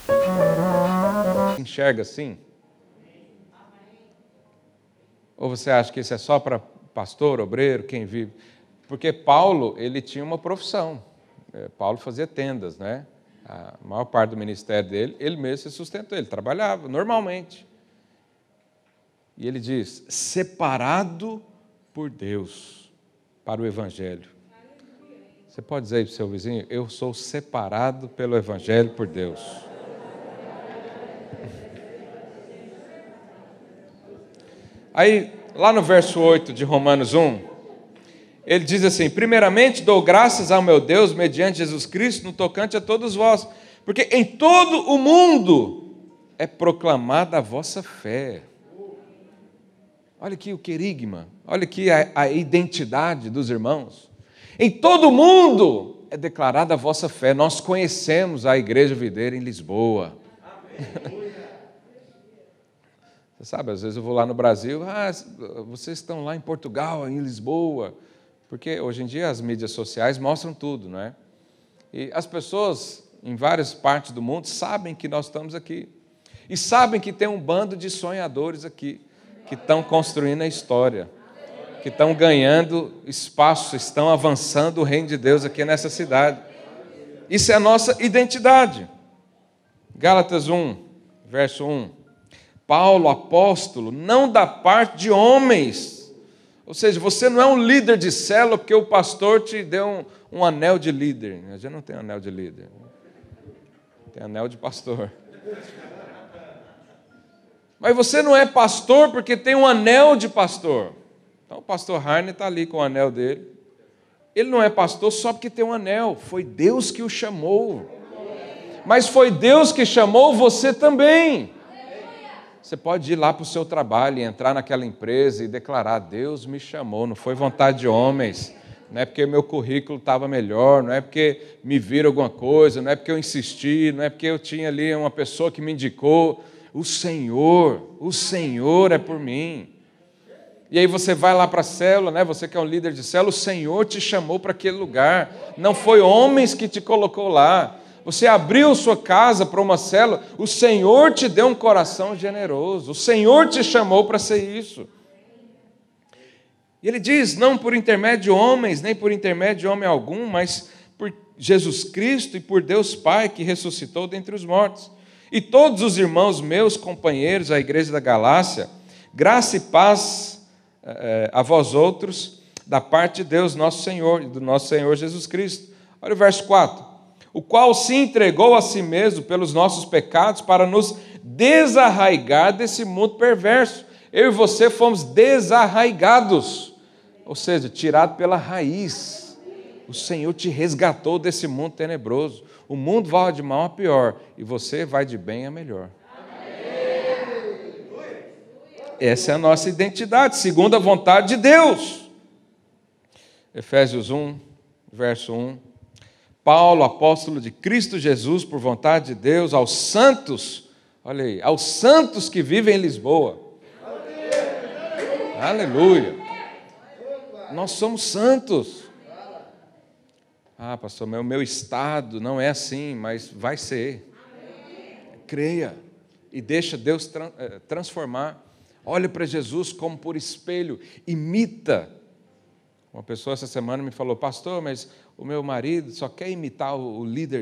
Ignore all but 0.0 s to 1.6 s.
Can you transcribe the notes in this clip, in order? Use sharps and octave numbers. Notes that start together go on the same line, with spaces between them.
C#5
F#3
C#5
E3 D5
E3
F#3
F3 C#5
F#3
G3 D#5
G#3
F#3 C#5
G3 C5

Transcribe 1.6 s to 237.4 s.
enxerga assim? Ou você acha que isso é só para pastor, obreiro, quem vive? Porque Paulo, ele tinha uma profissão. É, Paulo fazia tendas, né? A maior parte do ministério dele, ele mesmo se sustentou, ele trabalhava normalmente. E ele diz: separado por Deus para o Evangelho. Você pode dizer para o seu vizinho: Eu sou separado pelo Evangelho por Deus. Aí, lá no verso 8 de Romanos 1, ele diz assim: primeiramente dou graças ao meu Deus mediante Jesus Cristo no tocante a todos vós, porque em todo o mundo é proclamada a vossa fé. Olha aqui o querigma, olha aqui a, a identidade dos irmãos. Em todo o mundo é declarada a vossa fé. Nós conhecemos a Igreja Videira em Lisboa. Você sabe, às vezes eu vou lá no Brasil, ah, vocês estão lá em Portugal, em Lisboa. Porque hoje em dia as mídias sociais mostram tudo, não é? E as pessoas em várias partes do mundo sabem que nós estamos aqui. E sabem que tem um bando de sonhadores aqui, que estão construindo a história, que estão ganhando espaço, estão avançando o reino de Deus aqui nessa cidade. Isso é a nossa identidade. Gálatas 1, verso 1. Paulo, apóstolo, não da parte de homens, ou seja, você não é um líder de célula porque o pastor te deu um, um anel de líder. A gente não tem anel de líder. Tem anel de pastor. Mas você não é pastor porque tem um anel de pastor. Então o pastor Harney está ali com o anel dele. Ele não é pastor só porque tem um anel. Foi Deus que o chamou. Mas foi Deus que chamou você também. Você pode ir lá para o seu trabalho e entrar naquela empresa e declarar: Deus me chamou, não foi vontade de homens, não é porque meu currículo estava melhor, não é porque me viram alguma coisa, não é porque eu insisti, não é porque eu tinha ali uma pessoa que me indicou. O Senhor, o Senhor é por mim. E aí você vai lá para a célula, né? Você que é um líder de célula, o Senhor te chamou para aquele lugar. Não foi homens que te colocou lá você abriu sua casa para uma célula, o Senhor te deu um coração generoso, o Senhor te chamou para ser isso. E ele diz: não por intermédio de homens, nem por intermédio de homem algum, mas por Jesus Cristo e por Deus Pai que ressuscitou dentre os mortos. E todos os irmãos meus, companheiros, a igreja da Galácia, graça e paz eh, a vós outros, da parte de Deus, nosso Senhor, e do nosso Senhor Jesus Cristo. Olha o verso 4. O qual se entregou a si mesmo pelos nossos pecados para nos desarraigar desse mundo perverso. Eu e você fomos desarraigados, ou seja, tirados pela raiz. O Senhor te resgatou desse mundo tenebroso. O mundo vai de mal a pior e você vai de bem a melhor. Essa é a nossa identidade, segundo a vontade de Deus. Efésios 1, verso 1. Paulo, apóstolo de Cristo Jesus, por vontade de Deus, aos santos, olha aí, aos santos que vivem em Lisboa. Aleluia. Nós somos santos. Ah, pastor, meu, meu estado não é assim, mas vai ser. Creia e deixa Deus eh, transformar. Olha para Jesus como por espelho, imita. Uma pessoa essa semana me falou, pastor, mas o meu marido só quer imitar o líder